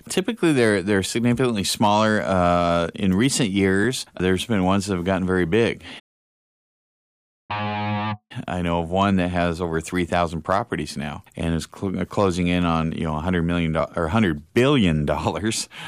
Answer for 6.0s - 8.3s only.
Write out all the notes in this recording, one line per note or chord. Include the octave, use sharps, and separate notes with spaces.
G#2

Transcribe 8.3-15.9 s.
I know of one that has over 3,000 properties now and is cl- closing in on you know 100 million do- or 100 billion dollars